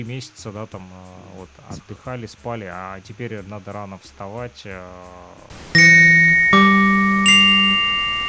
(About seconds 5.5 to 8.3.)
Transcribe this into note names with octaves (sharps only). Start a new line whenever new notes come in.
E3 A#6 C#7
G3 D6
C7 F7